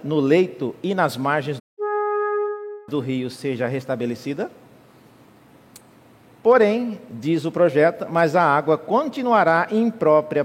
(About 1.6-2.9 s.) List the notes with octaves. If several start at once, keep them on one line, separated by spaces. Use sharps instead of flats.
G#4